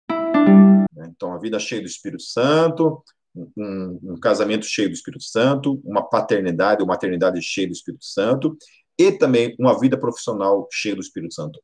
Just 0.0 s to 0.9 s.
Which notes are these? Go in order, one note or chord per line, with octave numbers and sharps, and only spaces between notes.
E4
D4
G3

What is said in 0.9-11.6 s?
Né? Então, a vida cheia do Espírito Santo, um, um, casamento cheio do Espírito Santo, uma paternidade ou maternidade cheia do Espírito Santo, e também uma vida profissional cheia do Espírito Santo.